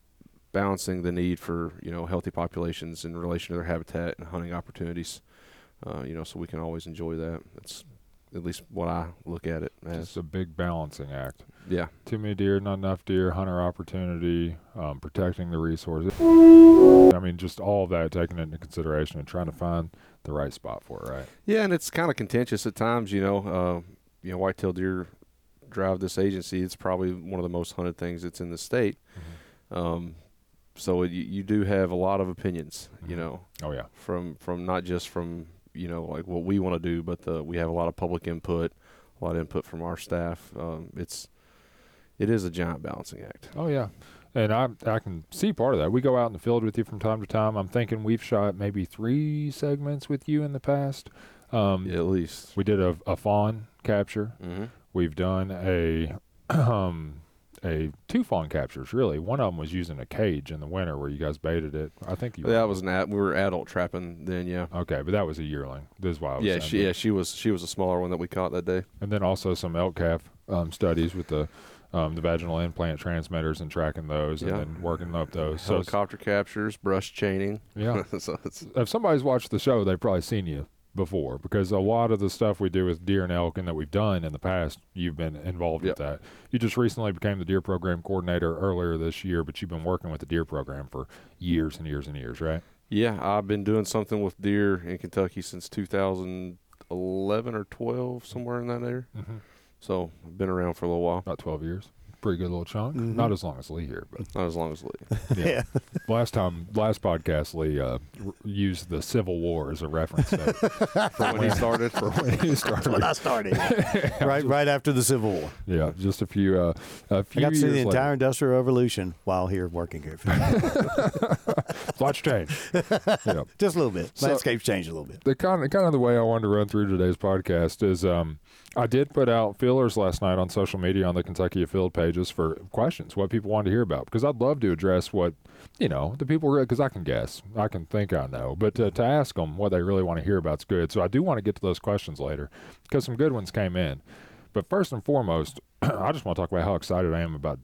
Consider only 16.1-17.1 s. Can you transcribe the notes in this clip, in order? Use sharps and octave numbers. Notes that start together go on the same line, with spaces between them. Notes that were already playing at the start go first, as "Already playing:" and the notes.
E4
E2 B2 G#3 C#4 F#4